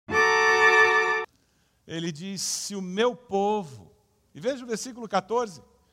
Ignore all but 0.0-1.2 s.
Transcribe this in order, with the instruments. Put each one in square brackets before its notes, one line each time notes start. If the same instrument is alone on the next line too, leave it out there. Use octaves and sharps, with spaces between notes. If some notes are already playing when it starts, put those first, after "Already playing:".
[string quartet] F#4 A4 A5 A#5 D6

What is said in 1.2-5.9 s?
ele diz: se o meu povo, e veja o versículo 14,